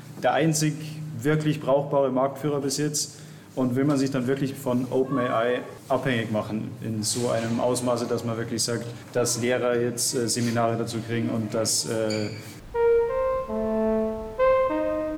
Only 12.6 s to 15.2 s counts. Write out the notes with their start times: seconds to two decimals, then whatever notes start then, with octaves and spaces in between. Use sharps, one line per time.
12.74 A#4
13.09 C5
13.49 A3
14.39 C5
14.70 D#4